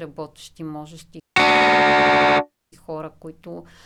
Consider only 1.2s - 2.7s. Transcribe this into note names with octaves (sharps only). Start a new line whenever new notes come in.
D4 F#4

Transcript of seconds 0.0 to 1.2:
работещи, можещи